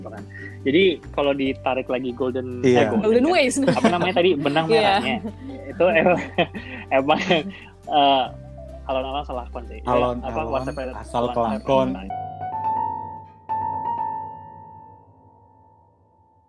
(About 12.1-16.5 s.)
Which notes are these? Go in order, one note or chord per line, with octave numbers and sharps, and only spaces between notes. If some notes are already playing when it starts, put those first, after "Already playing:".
Already playing: F5 F#5
F#5
A5
A5
A#5
A5
A#5
A5
A#5
A5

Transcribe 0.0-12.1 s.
gitu kan. Jadi kalau ditarik lagi golden Iya. eh, Golden ya. Ways apa namanya tadi benang Iya. merahnya itu emang emang eh, alon-alon salah sih. Eh, Alon-alon one step at a- asal one step at a kelakon.